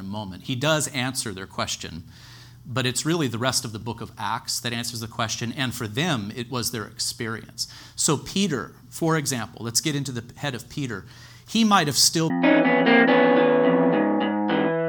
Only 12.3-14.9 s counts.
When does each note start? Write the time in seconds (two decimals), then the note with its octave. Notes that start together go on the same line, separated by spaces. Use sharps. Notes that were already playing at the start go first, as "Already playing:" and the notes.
Already playing: F2
12.43 C#4 D#4
12.51 E3
12.65 B3 C#4
12.79 F2
12.86 A#3 C4
13.08 E3 B3 C#4
13.36 E3
13.65 F2
13.93 G#2
14.21 G#2
14.50 E3